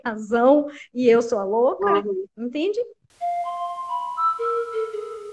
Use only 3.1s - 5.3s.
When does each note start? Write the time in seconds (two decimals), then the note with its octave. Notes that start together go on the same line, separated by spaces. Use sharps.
3.21 F5
3.45 C6
3.89 B5
4.17 E6
4.39 A#4
4.73 A4
4.92 G#4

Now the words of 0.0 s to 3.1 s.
razão e eu sou a louca? Entende?